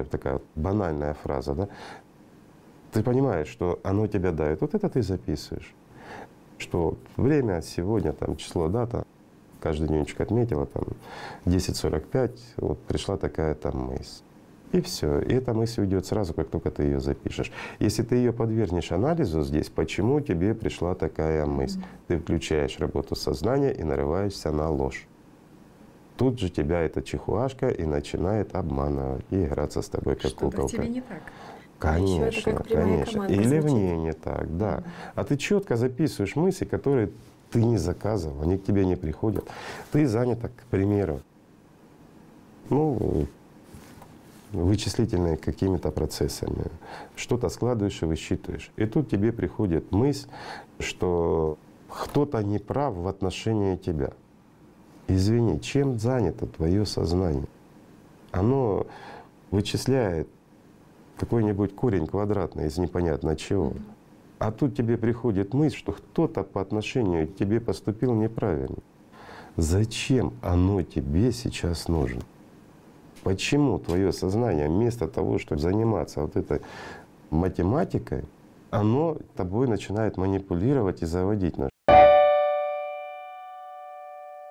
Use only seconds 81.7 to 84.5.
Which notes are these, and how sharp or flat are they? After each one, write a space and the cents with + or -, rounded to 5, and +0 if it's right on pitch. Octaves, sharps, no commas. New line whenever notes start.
D5 +0 F#5 +0